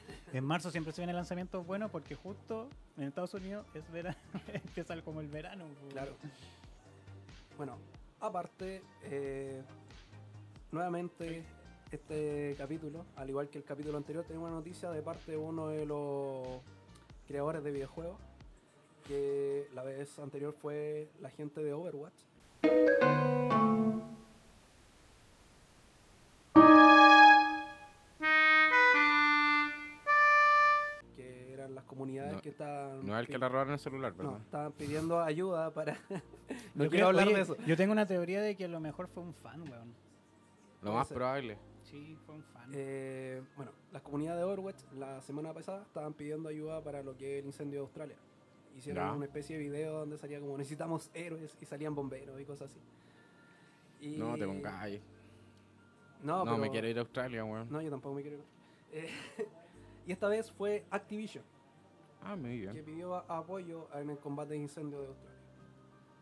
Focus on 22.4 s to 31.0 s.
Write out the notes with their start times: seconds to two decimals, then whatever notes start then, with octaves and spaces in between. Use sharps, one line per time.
22.64 D#4 A#4 B4
22.87 C#5 G6 G#6
23.01 D3 B3 C5 F#6
23.50 A#2 A3 C#6
26.56 D#4 D5 G#5
28.22 D#4
28.72 B4
28.94 D4
30.08 D5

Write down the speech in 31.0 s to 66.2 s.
que eran las comunidades No- que estaban... No es el que le robaron el celular, No, ¿verdad? estaban pidiendo ayuda para... no quiero Yo hablar oye, de eso. Yo tengo una teoría de que a lo mejor fue un fan, weón. Lo más ser. probable. Sí, fue un fan. Eh, bueno, las comunidades de Overwatch la semana pasada estaban pidiendo ayuda para lo que es el incendio de Australia. Hicieron una especie de video donde salía como necesitamos héroes y salían bomberos y cosas así. Y- No, te pongas ahí. No, No, me quiero ir a Australia, weón. No, yo tampoco me quiero ir. Eh, y esta vez fue Activision Ah, muy que bien. pidió a- apoyo en el combate de incendio de Australia.